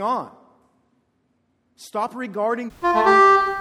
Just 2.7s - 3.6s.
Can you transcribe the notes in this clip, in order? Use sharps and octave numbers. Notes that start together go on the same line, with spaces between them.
F4
A3
G4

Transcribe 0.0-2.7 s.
on. Stop regarding